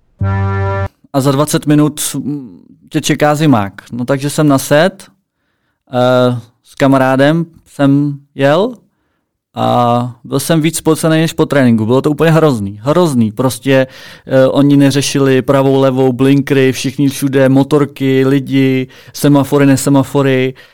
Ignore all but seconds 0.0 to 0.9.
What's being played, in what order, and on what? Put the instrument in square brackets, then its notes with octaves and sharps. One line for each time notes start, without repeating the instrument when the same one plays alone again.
[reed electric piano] G2 [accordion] G3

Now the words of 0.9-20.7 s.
a za 20 minut tě čeká zimák. No takže jsem nased, uh, s kamarádem jsem jel a byl jsem víc spocený než po tréninku. Bylo to úplně hrozný. Hrozný. Prostě uh, oni neřešili pravou, levou, blinkry, všichni všude, motorky, lidi, semafory, nesemafory.